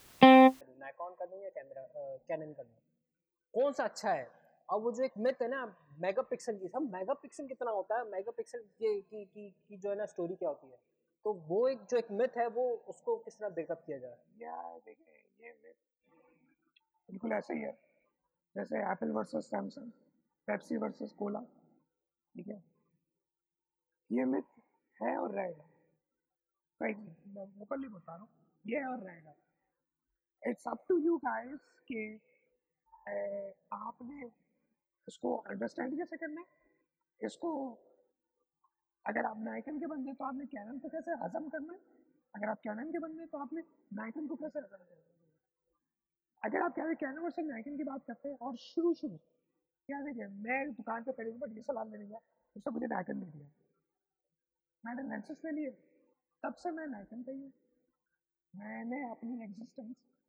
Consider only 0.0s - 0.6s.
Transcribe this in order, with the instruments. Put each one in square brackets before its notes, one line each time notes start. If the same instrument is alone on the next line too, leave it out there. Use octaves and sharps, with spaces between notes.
[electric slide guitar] C4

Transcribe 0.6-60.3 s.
लूँ नाइकॉन का लूँ या कैमरा कैनन का लूँ कौन सा अच्छा है? और वो जो एक मिथ है ना मेगा पिक्सल की सब मेगा पिक्सल कितना होता है? मेगा पिक्सल की, की, की, की जो है ना स्टोरी क्या होती है? तो वो एक जो एक मिथ है वो उसको किस तरह ब्रेकअप किया जाए? ये मिथ बिल्कुल ऐसा ही है। जैसे Apple versus Samsung Pepsi versus Cola ठीक है? ये मिथ है और रहेगा। ओपनली बता रहा हूँ। ये और रहेगा। It's up to you guys कि आपने इसको अंडरस्टैंड कैसे करना है? इसको, अगर आप नाइकन के बंदे तो आपने कैनन को कैसे हजम करना है? अगर आप कैनन के बंदे तो आपने नाइकन को कैसे हजम करना है? अगर आप कह कैनन वर्सेस नाइकन की बात करते हैं और शुरू शुरू क्या देखिए मैं दुकान पे पहले डी एस लेने गया उससे मुझे नाइकन दे दिया। मैंने लेंसेज ले लिए तब से मैं नाइकन पे ही मैंने अपनी एग्जिस्टेंस